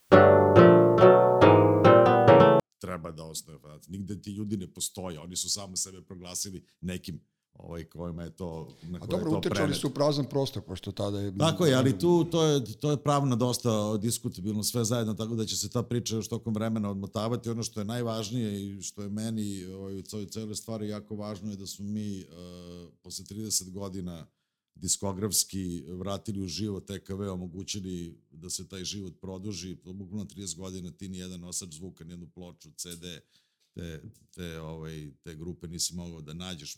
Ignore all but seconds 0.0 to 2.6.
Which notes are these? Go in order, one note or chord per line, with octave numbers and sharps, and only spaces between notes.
G2 D3 F#3 A3 D4
A#2 F3 A3
B2 F#3 A3
G#2 E3 G#3 A#3
A#2 G3 C4
B3
C#3 E3 A3 A#3
A3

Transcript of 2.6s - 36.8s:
treba da osnuje fondaciju. Nigde ti ljudi ne postoje, oni su samo sebe proglasili nekim ovaj, kojima je to, na A dobro, utečali su u prazan prostor, pošto tada je... Tako je, ali tu to je, to je pravno dosta diskutabilno sve zajedno, tako da će se ta priča još tokom vremena odmotavati. Ono što je najvažnije i što je meni ovaj, u celoj celoj stvari jako važno je da su mi uh, posle 30 godina diskografski vratili u život TKV, omogućili da se taj život produži, bukvalno 30 godina ti ni jedan nosač zvuka, ni jednu ploču, CD, te, te, ovaj, te grupe nisi mogao da nađeš.